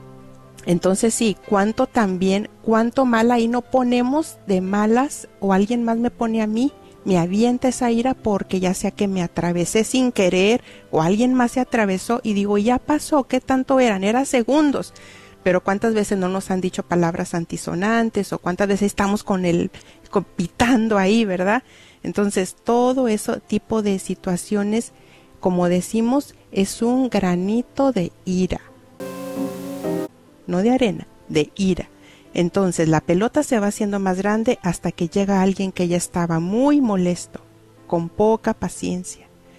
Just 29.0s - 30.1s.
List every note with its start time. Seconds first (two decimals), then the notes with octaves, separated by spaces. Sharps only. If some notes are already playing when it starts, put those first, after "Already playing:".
Already playing: C3 F#3 C#4 C5
29.36 C3 F#3 C#4
29.84 C3 F3 C4 D#4